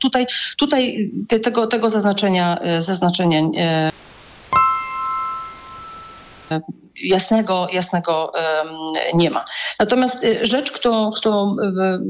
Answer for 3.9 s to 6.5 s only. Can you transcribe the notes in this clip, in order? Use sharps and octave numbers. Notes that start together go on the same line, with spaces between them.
C6 E6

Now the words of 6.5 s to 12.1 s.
jasnego, jasnego nie ma. Natomiast rzecz, którą, którą